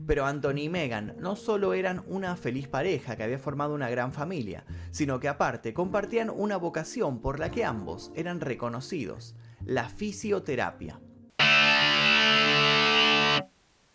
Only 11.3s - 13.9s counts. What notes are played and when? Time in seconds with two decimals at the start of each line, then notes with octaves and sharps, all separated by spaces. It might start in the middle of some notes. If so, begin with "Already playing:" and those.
11.41 D3 A3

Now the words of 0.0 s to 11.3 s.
Pero Anthony y Megan no solo eran una feliz pareja que había formado una gran familia, sino que aparte compartían una vocación por la que ambos eran reconocidos, la fisioterapia.